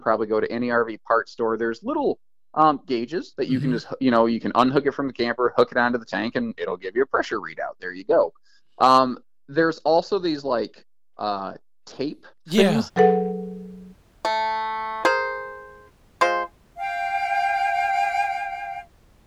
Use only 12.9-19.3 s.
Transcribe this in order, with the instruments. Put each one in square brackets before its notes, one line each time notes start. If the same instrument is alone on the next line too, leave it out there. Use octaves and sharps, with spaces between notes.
[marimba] F#3 G#4 A4 B4 F#5
[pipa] A3
G#4 A#4 C5
G#3 F4 C5
[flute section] F5 G5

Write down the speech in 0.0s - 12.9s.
Probably go to any RV part store. There's little um, gauges that you mm-hmm. can just you know you can unhook it from the camper, hook it onto the tank, and it'll give you a pressure readout. There you go. Um, there's also these like uh, tape yeah, things.